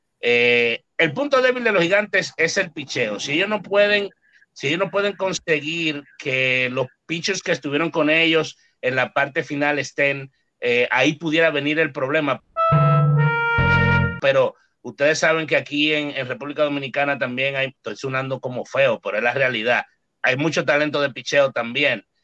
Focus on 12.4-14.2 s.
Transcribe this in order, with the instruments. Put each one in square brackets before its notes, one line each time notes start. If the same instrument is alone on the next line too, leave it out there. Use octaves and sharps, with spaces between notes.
[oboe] E5
[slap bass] D3 E3
[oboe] A#4
[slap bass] F1